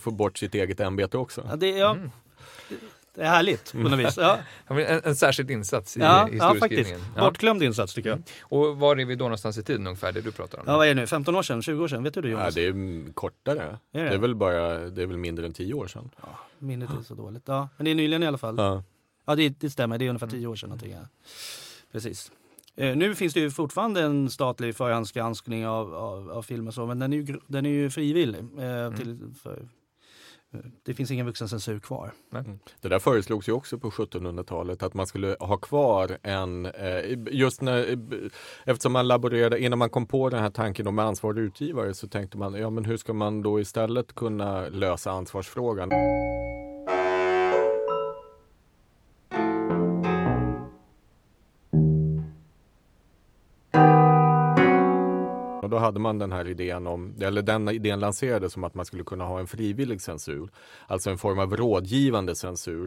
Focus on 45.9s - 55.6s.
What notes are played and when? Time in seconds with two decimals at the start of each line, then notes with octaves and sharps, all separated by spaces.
45.91 A#1 D4 C#5 F#5 C#7
46.87 F#2 E5
47.52 A4 B4 C#5
47.88 B5 E6
49.31 A2 F3 F#4
49.70 F2
50.03 F#3 G#4 C5
50.26 B1
51.73 D#2
53.74 D#3 B3 G4
54.57 F#3 C4 C#4 C#5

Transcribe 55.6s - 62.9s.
Och då hade man den här idén om, eller den idén lanserades som att man skulle kunna ha en frivillig censur. Alltså en form av rådgivande censur